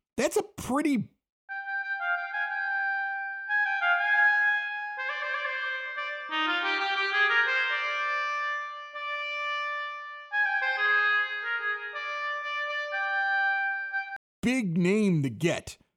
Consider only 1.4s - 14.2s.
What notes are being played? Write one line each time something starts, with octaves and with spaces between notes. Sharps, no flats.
G5
G5
G5
F5
G5
G#5
G5
G#5
G5
F5
G#5
C5
D5
C5
D5
C5
D5
D#4
F4
G4
G4
G4
G#4
A#4
C5
D5
D5
G#5
G5
C5
G#4
A#4
G#4
D5
D5
D5
G5
G5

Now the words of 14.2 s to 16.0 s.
big name to get.